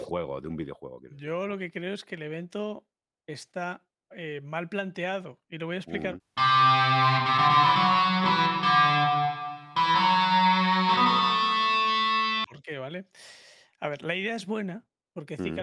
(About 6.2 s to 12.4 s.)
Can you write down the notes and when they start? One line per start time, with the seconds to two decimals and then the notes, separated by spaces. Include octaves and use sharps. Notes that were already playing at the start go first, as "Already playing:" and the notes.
6.38 C3
7.26 C3
7.39 D3
7.50 D3
7.63 E3
7.76 F#3
8.25 E3
8.63 D3
9.76 E3
9.95 F#3
10.89 A3
10.97 B3
11.06 A3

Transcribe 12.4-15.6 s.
por qué, ¿vale? A ver, la idea es buena porque Zika Mm.